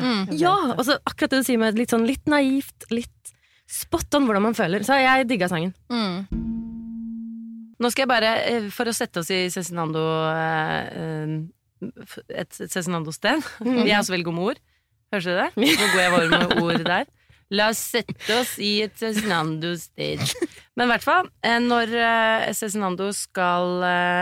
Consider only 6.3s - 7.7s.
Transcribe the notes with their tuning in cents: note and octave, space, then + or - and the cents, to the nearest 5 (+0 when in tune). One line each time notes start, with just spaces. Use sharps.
A#3 -45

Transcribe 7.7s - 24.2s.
Nå skal jeg bare, eh, for å sette oss i Cezinando eh, eh, Et Cezinando-sted Vi er også veldig gode med ord. Hørte du det? Hvor god jeg var med ord der. La oss sette oss i et Cezinando-sted. Men i hvert fall, når Cezinando skal